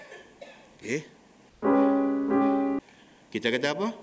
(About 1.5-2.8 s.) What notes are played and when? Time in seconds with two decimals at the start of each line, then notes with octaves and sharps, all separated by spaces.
1.62 G#3 C#4 G4 B4
2.28 G#3 C#4 G4